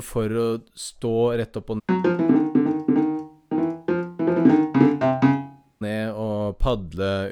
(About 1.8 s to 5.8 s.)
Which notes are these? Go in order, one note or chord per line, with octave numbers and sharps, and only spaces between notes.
F#3
F3
E3
D3
D#3
D3
D#3
D3
D#3
D#3
E3
F3
E3
F3
E3
D3
D#3
C#3
D3
C3
C#3